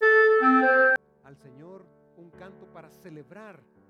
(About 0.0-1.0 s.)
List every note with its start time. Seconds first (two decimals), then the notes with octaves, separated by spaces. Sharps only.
0.02 A4
0.41 C4
0.62 C5